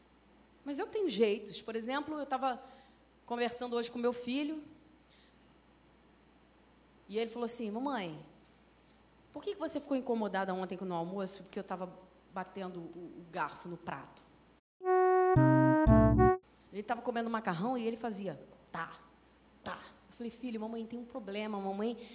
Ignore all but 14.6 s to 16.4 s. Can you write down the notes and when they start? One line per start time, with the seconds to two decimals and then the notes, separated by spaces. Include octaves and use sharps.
14.83 F#4
15.36 C3 D#4
15.87 B1 A2 A3 D4
16.17 F#4